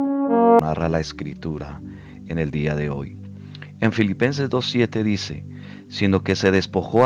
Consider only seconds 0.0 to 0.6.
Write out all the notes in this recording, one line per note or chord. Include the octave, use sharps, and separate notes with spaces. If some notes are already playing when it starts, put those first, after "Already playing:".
Already playing: C#4
F#2 A#3